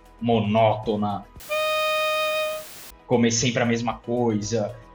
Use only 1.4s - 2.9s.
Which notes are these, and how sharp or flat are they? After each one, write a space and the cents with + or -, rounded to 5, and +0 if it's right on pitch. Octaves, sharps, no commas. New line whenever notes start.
D#5 -5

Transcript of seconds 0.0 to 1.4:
monótona,